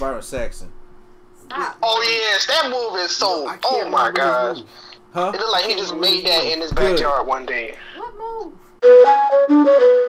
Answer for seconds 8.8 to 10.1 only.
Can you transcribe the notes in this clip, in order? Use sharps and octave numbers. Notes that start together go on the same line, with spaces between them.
B4
G#5
C#5
D4
C#5
B4